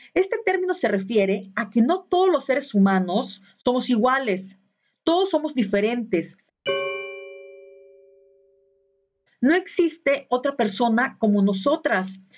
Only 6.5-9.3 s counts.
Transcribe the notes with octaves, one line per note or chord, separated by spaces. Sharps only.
G4 G#4 C#5 D7 F#7